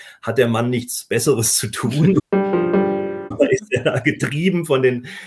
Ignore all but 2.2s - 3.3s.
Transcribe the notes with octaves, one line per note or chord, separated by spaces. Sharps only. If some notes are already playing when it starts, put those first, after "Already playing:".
G3
F3
G3